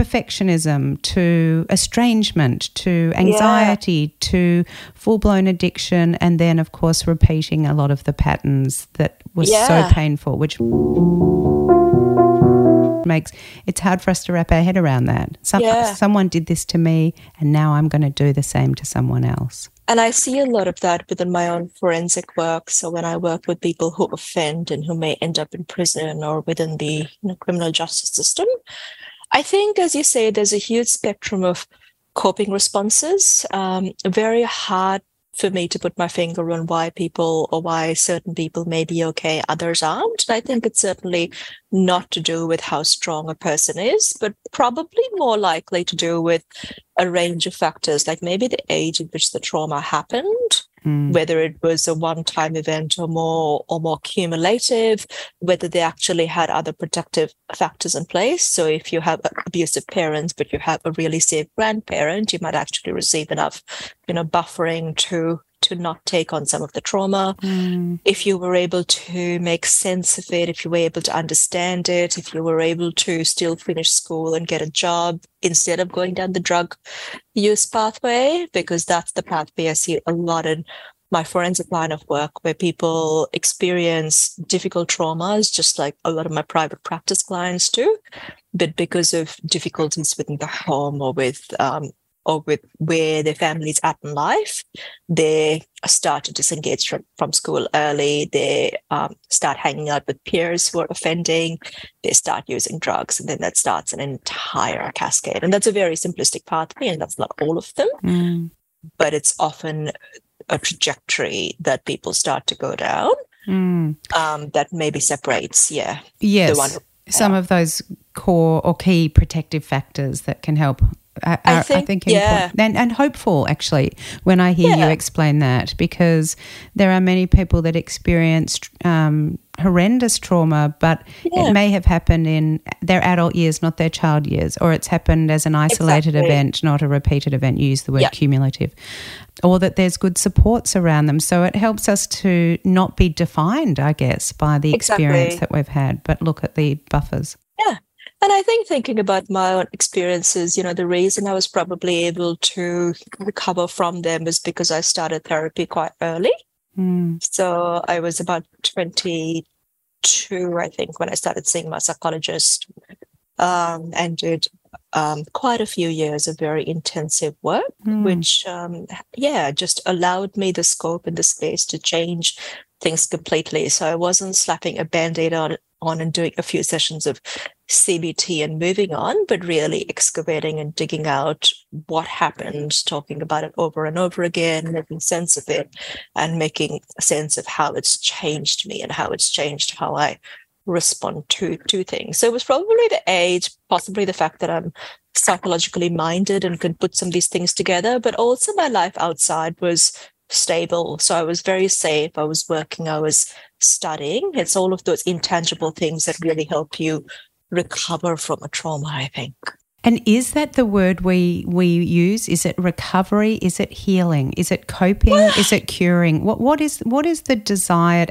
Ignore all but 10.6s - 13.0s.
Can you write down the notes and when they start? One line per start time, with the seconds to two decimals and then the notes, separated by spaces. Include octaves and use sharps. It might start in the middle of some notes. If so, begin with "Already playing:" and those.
Already playing: A#2
10.72 D2
10.96 F3
11.20 D2
11.44 D2
11.69 F4
11.93 B2
12.17 F4
12.41 B2
12.65 E4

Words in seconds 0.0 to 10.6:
perfectionism to estrangement to anxiety yeah. to full blown addiction. And then, of course, repeating a lot of the patterns that was so painful, which